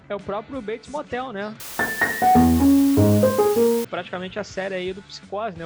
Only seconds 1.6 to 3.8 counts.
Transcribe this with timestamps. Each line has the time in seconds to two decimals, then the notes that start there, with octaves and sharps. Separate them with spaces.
1.79 A6
2.01 A#6
2.22 F#5
2.35 E2
2.60 C#4
2.97 G#2
3.23 C5
3.38 G#4
3.56 A#3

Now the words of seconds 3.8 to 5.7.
Praticamente a série aí do Psicose, né?